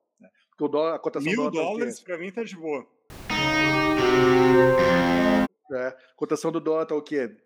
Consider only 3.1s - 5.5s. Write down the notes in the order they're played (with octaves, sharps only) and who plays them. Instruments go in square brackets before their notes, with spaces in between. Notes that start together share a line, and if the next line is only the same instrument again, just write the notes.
[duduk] C#3 [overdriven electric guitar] D#4
[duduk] G4
[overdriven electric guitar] C3 [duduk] F#4
[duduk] C5
[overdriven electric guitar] F2
[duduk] G#3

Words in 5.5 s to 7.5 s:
É, a cotação do dólar tá o quê?